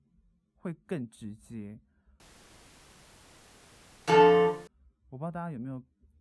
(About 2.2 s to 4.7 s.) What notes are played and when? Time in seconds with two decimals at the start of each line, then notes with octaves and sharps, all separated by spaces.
4.08 F2 D3 F3 A4 A5